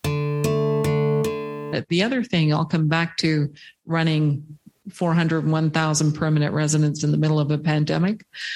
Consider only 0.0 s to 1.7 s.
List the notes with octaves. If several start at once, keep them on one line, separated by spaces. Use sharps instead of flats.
D3
A3
D3
D3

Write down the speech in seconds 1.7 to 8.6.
it. The other thing I'll come back to running 401,000 permanent residents in the middle of a pandemic.